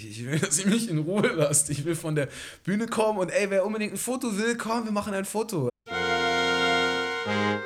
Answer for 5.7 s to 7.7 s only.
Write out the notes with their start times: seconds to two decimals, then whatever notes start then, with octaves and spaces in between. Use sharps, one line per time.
5.91 F2 A#4 F5 F#5 C6
7.26 G#2 G#3 G4 C5